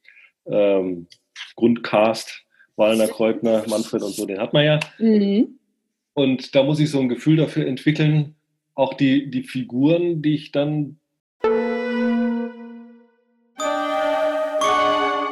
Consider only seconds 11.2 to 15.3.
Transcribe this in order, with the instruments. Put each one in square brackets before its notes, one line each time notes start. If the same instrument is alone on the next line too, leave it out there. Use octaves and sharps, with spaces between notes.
[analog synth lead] A#3 [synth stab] A4 [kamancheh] B4
[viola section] D4 G5 [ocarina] D#5 [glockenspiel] D#6
[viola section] D4 G#4 F#5 [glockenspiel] C#6 D6 C#7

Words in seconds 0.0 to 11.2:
ähm, Grundcast, Wallner, Kreutner, Manfred und so, den hat man ja. Mhm. Und da muss ich so ein Gefühl dafür entwickeln, auch die, die Figuren, die ich dann